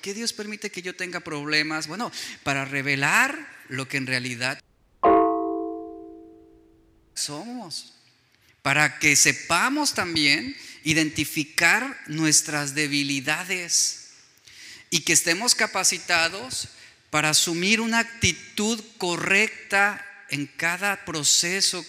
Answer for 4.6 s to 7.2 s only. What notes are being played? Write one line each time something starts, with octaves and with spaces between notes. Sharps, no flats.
E4 G4 A4 F5 B5 C6